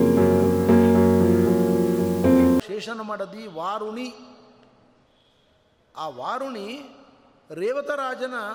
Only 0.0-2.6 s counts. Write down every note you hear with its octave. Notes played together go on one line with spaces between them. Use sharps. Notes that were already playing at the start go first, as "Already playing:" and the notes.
Already playing: F#2 C#3 F3 A#3 C4
F#2
F#2
F#2 A#3
F#2
F3
F#2
F3
F#2
F2 C4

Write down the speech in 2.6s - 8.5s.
ಶೇಷನ ಮಡದಿ ವಾರುಣಿ. ಆ ವಾರುಣಿ ರೇವತರಾಜನ